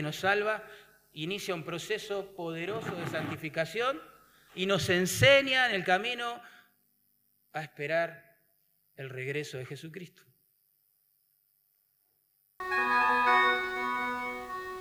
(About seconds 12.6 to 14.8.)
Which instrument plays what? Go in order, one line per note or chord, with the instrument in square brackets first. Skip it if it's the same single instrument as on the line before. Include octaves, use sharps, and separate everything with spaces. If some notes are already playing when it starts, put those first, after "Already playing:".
Already playing: [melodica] F#4
G#5
B3
G#5
B3 A5
G#5
F#4 F#5
F#4
B3
B3
F#4
F#4